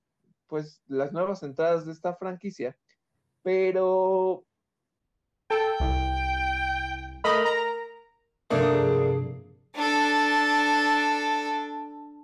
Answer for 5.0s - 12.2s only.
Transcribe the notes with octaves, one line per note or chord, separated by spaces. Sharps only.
A4 G5
C2
A3 A#4 D#5 B5
A#5
G2 C3 F3 A3 A#3 D4 D#6
G2 G#4
D4 A4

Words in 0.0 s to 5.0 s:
pues, las nuevas entradas de esta franquicia, pero